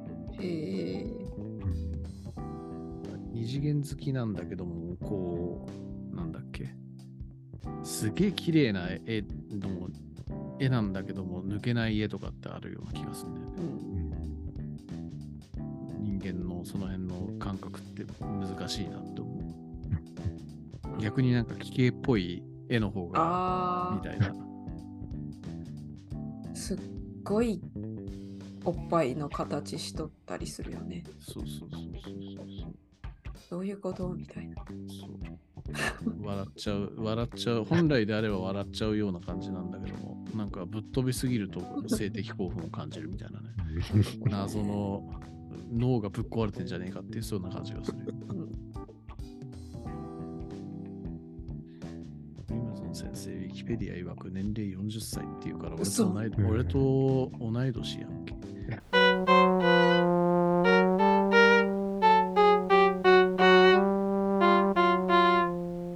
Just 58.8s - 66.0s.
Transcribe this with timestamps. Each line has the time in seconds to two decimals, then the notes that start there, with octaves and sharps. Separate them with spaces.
58.93 F#3 B4
59.27 F#3 C5
59.62 F3 B4
60.64 F#3 A#4
60.99 G3 A4
61.33 A#4
62.02 F#3 A4
62.36 G#4
62.70 F#3 G4
63.04 F#3 F#4
63.39 F#3 F#4
63.73 G3
64.41 F4
64.75 F#3 F4
65.10 F4
65.44 F3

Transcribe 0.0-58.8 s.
へえ。二次元好きなんだけども、こう、なんだっけ。すげえ綺麗な絵の絵なんだけども、抜けない絵とかってあるような気がするんだよね。うん。人間のその辺の感覚って難しいなって。逆になんか奇形っぽい絵の方が、あみたいな。あ、すっごいおっぱいの形しとったりするよね。そうそうそうそうそうどういうこと？みたいな。そう。笑っちゃう、笑っちゃう、本来であれば笑っちゃうような感じなんだけども、なんかぶっ飛びすぎると性的興奮を感じるみたいなね。謎の脳がぶっ壊れてんじゃねえかっていうそんな感じがする。うん 先生、ウィキペディア曰く年齢40歳っていうから、俺嘘と同い俺と同い年やんけ。